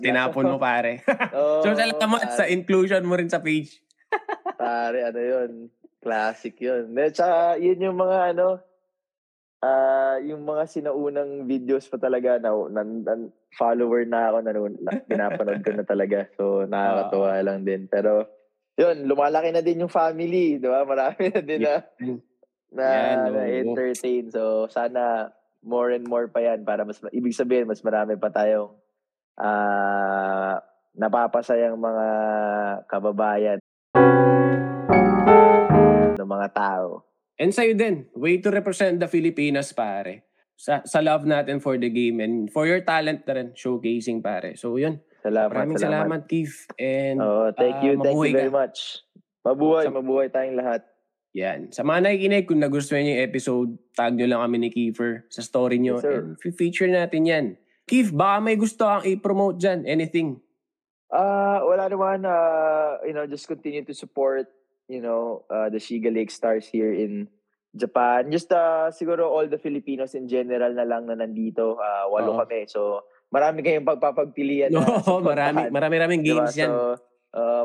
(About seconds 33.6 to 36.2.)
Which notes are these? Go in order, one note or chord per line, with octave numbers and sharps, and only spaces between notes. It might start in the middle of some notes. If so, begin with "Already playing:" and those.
C3 C#4 F#4 G4 B4
A#1 G3 F#4 C#5 C#7
G#3 G4 A4 F#5
D#2 G#3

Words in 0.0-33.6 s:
tinapon mo pare. Oo, so salamat pare. sa inclusion mo rin sa page. Pare, ano yun? Classic yun. At saka, yun yung mga ano, ah yung mga sinaunang videos pa talaga na, na, na- follower na ako, na, na, pinapanood ko na talaga. So, nakakatuwa lang din. Pero, yun, lumalaki na din yung family, di ba? Marami na din na, na, Yan, oo. na entertain. So, sana more and more pa yan para mas, ibig sabihin, mas marami pa tayong ah napapasayang mga kababayan